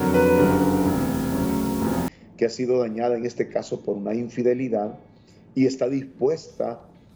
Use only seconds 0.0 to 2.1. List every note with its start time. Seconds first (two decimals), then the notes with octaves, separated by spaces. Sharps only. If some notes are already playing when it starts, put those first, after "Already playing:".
Already playing: F2 D3 F#3 A#4
0.14 B4
0.37 F#1 F#2 D3 G3 A#4
0.85 E1 D2 C3
1.32 D2 C#3 F#3
1.80 E1 E2 C3 F3